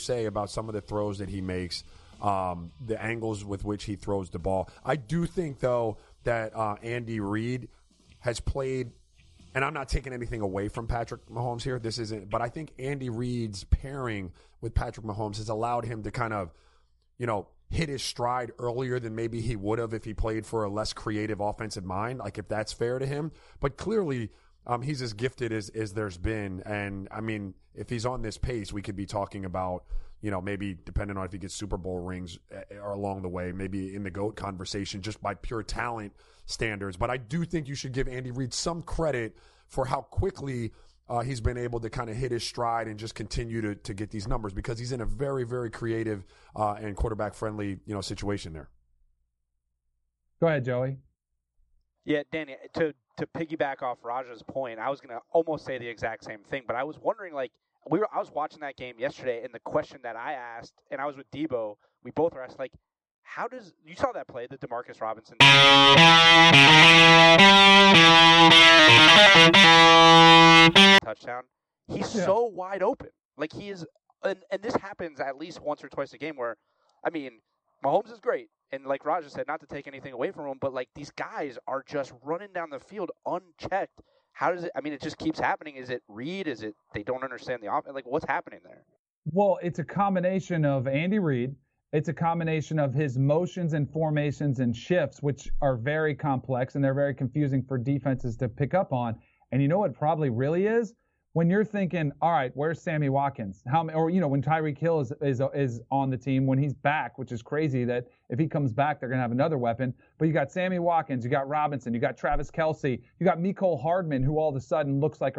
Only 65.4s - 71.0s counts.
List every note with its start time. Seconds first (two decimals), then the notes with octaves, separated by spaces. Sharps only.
65.41 C#3
65.97 E3
66.54 C#3
66.67 D#3
66.82 E3
67.39 G3
67.95 E3
68.51 E3
68.79 D#3
68.88 A#2
68.98 D#3
69.08 E3
69.16 G#3
69.26 G3
69.35 E3
69.54 G3
69.63 E3
70.76 G3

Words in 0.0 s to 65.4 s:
say about some of the throws that he makes? Um, the angles with which he throws the ball. I do think though that uh, Andy Reid has played and I'm not taking anything away from Patrick Mahomes here. This isn't, but I think Andy Reid's pairing with Patrick Mahomes has allowed him to kind of, you know, hit his stride earlier than maybe he would have if he played for a less creative offensive mind. Like if that's fair to him, but clearly. Um, he's as gifted as, as there's been. And I mean, if he's on this pace, we could be talking about, you know, maybe depending on if he gets Super Bowl rings or eh, along the way, maybe in the GOAT conversation just by pure talent standards. But I do think you should give Andy Reid some credit for how quickly uh, he's been able to kind of hit his stride and just continue to, to get these numbers because he's in a very, very creative uh, and quarterback friendly, you know, situation there. Go ahead, Joey. Yeah, Danny, to, to piggyback off Raja's point, I was going to almost say the exact same thing, but I was wondering, like, we were, I was watching that game yesterday, and the question that I asked, and I was with Debo, we both were asked, like, how does, you saw that play, the Demarcus Robinson